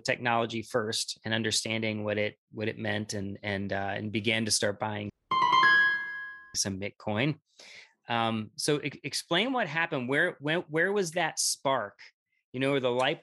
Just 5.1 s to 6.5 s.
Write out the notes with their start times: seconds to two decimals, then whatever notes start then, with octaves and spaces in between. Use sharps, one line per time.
5.31 C6
5.42 B5
5.52 C6
5.63 G#6